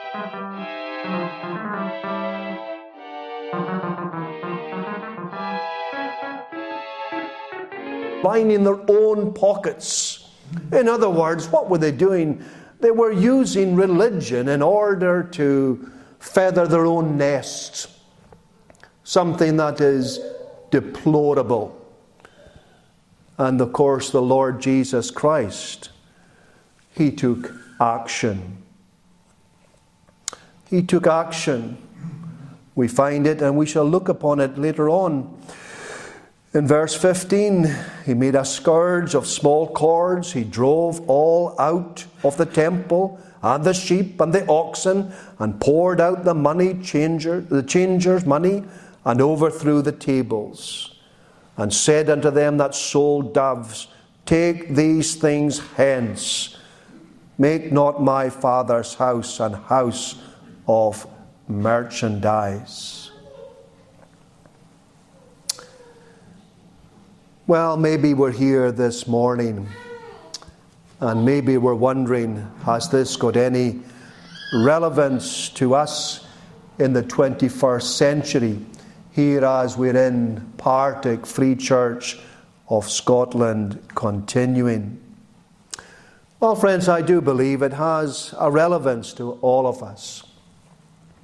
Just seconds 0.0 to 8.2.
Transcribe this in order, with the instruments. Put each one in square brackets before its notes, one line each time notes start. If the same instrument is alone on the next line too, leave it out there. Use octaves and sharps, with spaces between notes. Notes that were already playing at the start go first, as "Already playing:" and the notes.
Already playing: [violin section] G4 B4 E5 G5
[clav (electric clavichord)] G#3
G3
[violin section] D#4 G4 C5 E5 G#5
[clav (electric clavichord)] F#3
F3
F3
A3
G#3
[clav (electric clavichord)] G3 [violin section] E4 A4 C#5 E5 G5
[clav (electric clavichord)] G3
[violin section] D4 G4 A#4 D5 F#5
[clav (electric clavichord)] F3
F#3
F3
F3
[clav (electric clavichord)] E3 [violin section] A#3 D#4 G4
[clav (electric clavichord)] F3
F#3
G#3
A3
F3
[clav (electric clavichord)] G3 [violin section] G4 B4 E5 G#5
[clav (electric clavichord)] C#4
C#4
[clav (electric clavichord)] E4 [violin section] G#4 C#5 E5 A5
[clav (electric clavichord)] E4
F#4
[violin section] A#3 C#4 F4 A#4 C#5 [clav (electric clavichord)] G4
[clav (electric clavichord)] G#4
A4